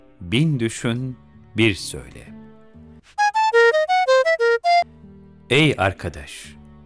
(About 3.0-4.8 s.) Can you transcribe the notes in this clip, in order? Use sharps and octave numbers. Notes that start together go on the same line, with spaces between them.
G#5
A5
A#4
D#5
F#5
C5
E5
A#4
F5